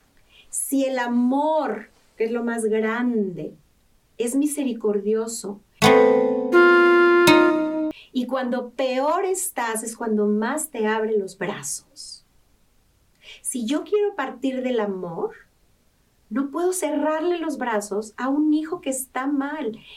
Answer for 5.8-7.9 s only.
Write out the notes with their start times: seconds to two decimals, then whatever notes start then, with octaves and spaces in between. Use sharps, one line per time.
5.82 A3 B3 C4
6.52 F4
7.27 D#4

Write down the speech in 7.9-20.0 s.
y cuando peor estás es cuando más te abre los brazos. Si yo quiero partir del amor, no puedo cerrarle los brazos a un hijo que está mal.